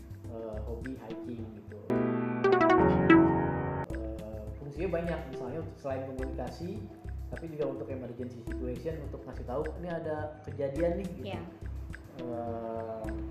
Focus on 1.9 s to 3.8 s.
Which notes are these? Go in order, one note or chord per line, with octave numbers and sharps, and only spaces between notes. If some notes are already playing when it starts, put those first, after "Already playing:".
Already playing: B2 A3 E4 G4 B4
G4
F#4
E4
F#4
F#1 E2 C#3 F#3
E4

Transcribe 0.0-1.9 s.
eh, hobi hiking gitu.